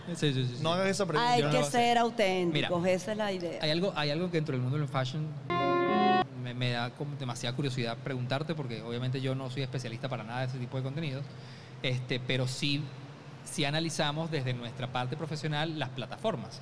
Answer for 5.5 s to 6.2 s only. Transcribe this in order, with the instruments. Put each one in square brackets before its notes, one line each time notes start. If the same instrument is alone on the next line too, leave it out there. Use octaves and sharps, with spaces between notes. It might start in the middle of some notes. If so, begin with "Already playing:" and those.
Already playing: [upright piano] C3 F3 [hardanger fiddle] F4
[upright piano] C#4
[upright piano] G#3 [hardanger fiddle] F#4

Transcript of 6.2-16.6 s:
me, me da como demasiada curiosidad preguntarte, porque obviamente yo no soy especialista para nada de ese tipo de contenidos, este, pero sí, sí analizamos desde nuestra parte profesional las plataformas.